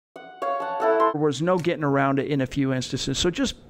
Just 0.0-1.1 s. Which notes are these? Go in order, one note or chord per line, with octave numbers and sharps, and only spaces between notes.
F#5
C#5 F5
F#5 A5
E4 A4 F#5
C6